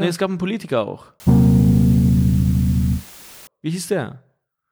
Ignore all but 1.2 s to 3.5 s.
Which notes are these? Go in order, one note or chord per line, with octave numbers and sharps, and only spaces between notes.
D#1 C3 F#3 A#3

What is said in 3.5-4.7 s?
Wie hieß der?